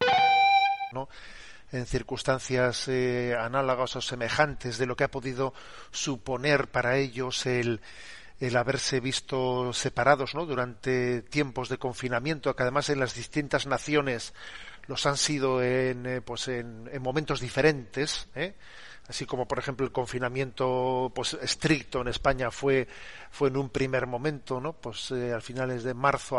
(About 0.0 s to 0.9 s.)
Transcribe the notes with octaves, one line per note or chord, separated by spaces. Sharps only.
B4
G5
F#5
G5